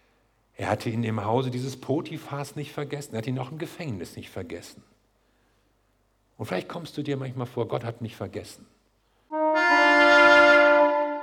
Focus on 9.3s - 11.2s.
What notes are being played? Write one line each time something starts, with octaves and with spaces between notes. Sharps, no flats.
D#4
F4
D4 B5